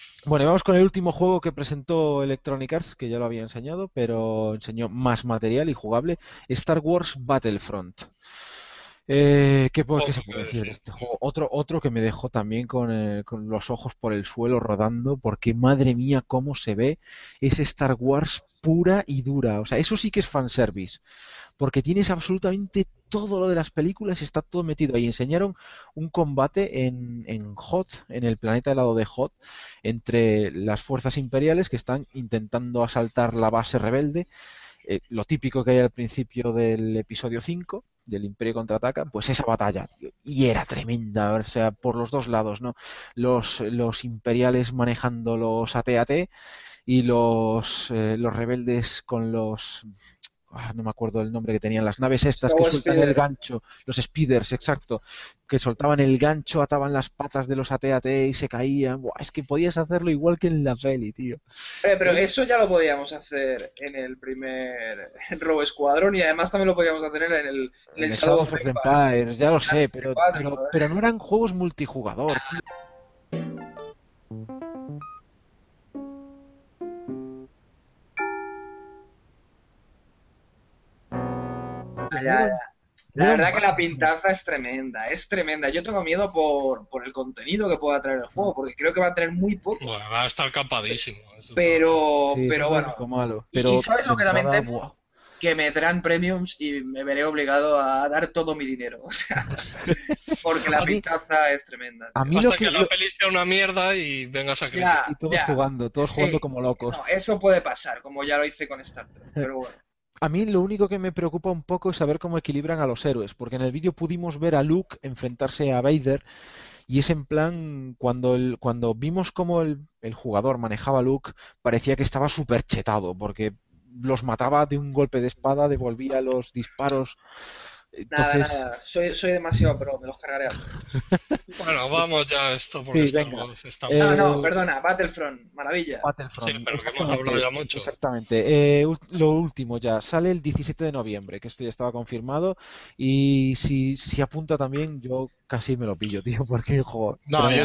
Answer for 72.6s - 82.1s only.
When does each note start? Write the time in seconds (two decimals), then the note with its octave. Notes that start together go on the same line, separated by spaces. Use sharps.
72.66 C5 F5 G5 A5 A#5
73.32 E3 A#3 B3 D4 G4 C#5
73.57 F5 A5
73.77 A4 D5
74.31 A2
74.49 C4
74.62 E4
74.75 C4
74.89 D3
75.01 D#6
75.95 C#4
76.81 F4
77.08 C3
78.17 E4 G4 G#5 F6 A6 D7
81.12 B1 E2 B2 B3 C4
81.97 B1 F#2 G3 C4 F#4 G5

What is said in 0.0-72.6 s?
Bueno, y vamos con el último juego que presentó Electronic Arts, que ya lo había enseñado, pero enseñó más material y jugable, Star Wars Battlefront. Eh, ¿qué, qué se puede decir de este juego? Otro, otro que me dejó también con, eh, con los ojos por el suelo rodando, porque madre mía cómo se ve es Star Wars pura y dura. O sea, eso sí que es fanservice, porque tienes absolutamente todo lo de las películas y está todo metido ahí. Enseñaron un combate en, en Hoth, en el planeta helado de Hoth, entre las fuerzas imperiales que están intentando asaltar la base rebelde. Eh, lo típico que hay al principio del episodio 5 del Imperio contraataca, pues esa batalla, tío, y era tremenda, o sea, por los dos lados, ¿no? Los, los imperiales manejando los AT-AT y los, eh, los rebeldes con los ah, no me acuerdo el nombre que tenían las naves estas que Speeder. el gancho, los speeders, exacto, que soltaban el gancho, ataban las patas de los AT-AT y se caían. Buah, es que podías hacerlo igual que en la peli, tío. Eh, pero eso ya lo podíamos hacer en el primer Robo Squadron y además también lo podíamos hacer en el, en el Shadow of Empire. Ya lo sé, pero, 64, pero, no eran juegos multijugador, tío.